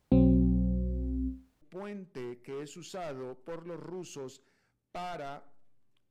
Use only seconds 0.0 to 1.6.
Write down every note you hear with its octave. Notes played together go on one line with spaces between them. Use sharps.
B1 F#3 C4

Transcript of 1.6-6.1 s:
puente que es usado por los rusos para